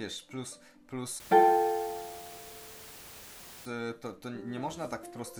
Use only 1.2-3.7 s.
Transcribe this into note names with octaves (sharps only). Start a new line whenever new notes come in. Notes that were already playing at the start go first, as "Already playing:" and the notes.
F4 A4 G5